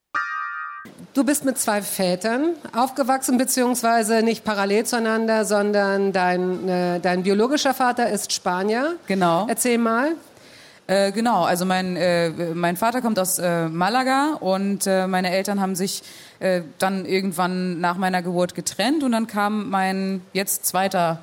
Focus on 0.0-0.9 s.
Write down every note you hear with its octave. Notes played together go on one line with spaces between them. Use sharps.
D6 D#6 F6 G6 A6 A#6